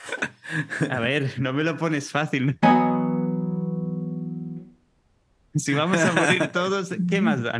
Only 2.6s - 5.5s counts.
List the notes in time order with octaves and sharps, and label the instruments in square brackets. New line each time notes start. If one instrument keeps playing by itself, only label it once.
[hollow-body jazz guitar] E3 F#3 B3 C#5 D#5 G#5